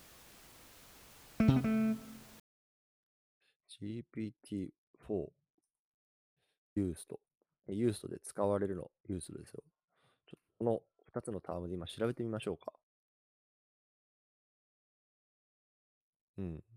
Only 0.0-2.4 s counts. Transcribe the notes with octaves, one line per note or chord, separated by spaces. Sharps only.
A3
C3
B3
A3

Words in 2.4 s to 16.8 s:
GPT-4 ユースト。ユーストで使われるの、ユーストですよ。ちょっとこの2つのタームで今調べてみましょうか。うん。